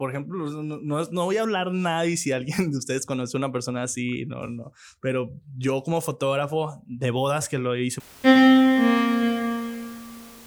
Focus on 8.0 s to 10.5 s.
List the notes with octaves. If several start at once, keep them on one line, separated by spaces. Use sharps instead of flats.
C4
A#3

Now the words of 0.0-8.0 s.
Por ejemplo, no, no, voy a hablar nadie si alguien de ustedes conoce a una persona así, no, no. Pero yo como fotógrafo de bodas, que lo hice